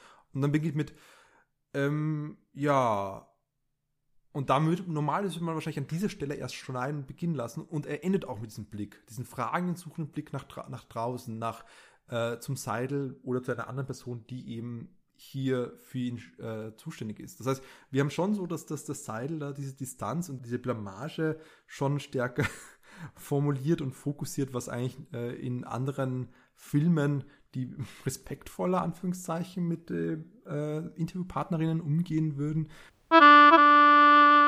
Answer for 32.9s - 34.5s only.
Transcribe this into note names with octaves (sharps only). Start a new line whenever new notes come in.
E4
D4
E4
D4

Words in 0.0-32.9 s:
Und dann beginnt mit, ähm, ja, Und damit, normalerweise würde man wahrscheinlich an dieser Stelle erst schneiden beginnen lassen und er endet auch mit diesem Blick, diesen fragenden, suchenden Blick nach, nach draußen, nach äh, zum Seidel oder zu einer anderen Person, die eben hier für ihn äh, zuständig ist. Das heißt, wir haben schon so, dass, dass das Seidel da diese Distanz und diese Blamage schon stärker formuliert und fokussiert, was eigentlich äh, in anderen Filmen, die respektvoller Anführungszeichen mit äh, äh, Interviewpartnerinnen umgehen würden,